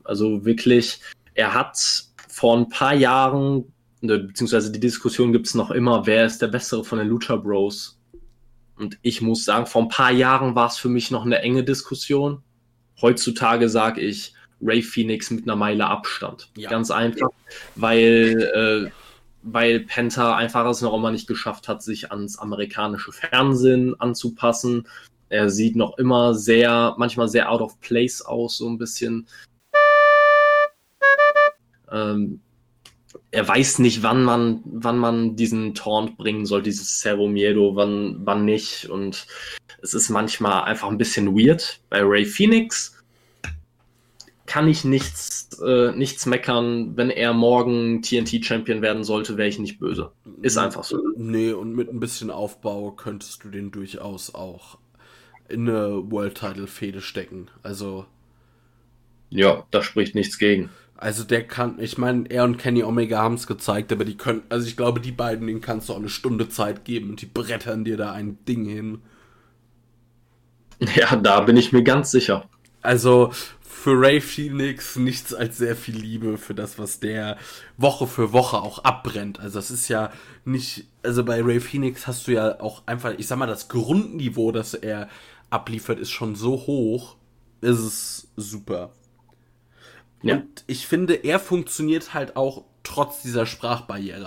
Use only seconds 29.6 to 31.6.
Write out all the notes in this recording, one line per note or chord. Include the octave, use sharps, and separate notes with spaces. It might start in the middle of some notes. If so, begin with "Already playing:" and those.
D5
C#5
D5
D5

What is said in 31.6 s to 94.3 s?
Ähm, er weiß nicht, wann man, wann man diesen Taunt bringen soll, dieses Cerro Miedo, wann, wann nicht. Und es ist manchmal einfach ein bisschen weird. Bei Ray Phoenix kann ich nichts, äh, nichts meckern. Wenn er morgen TNT-Champion werden sollte, wäre ich nicht böse. Ist einfach so. Nee, und mit ein bisschen Aufbau könntest du den durchaus auch in eine World-Title-Fehde stecken. Also. Ja, da spricht nichts gegen. Also der kann, ich meine, er und Kenny Omega haben es gezeigt, aber die können, also ich glaube, die beiden, denen kannst du auch eine Stunde Zeit geben und die brettern dir da ein Ding hin. Ja, da bin ich mir ganz sicher. Also für Ray Phoenix nichts als sehr viel Liebe für das, was der Woche für Woche auch abbrennt. Also das ist ja nicht, also bei Ray Phoenix hast du ja auch einfach, ich sag mal, das Grundniveau, das er abliefert, ist schon so hoch, ist es super. Ja. Und ich finde, er funktioniert halt auch trotz dieser Sprachbarriere.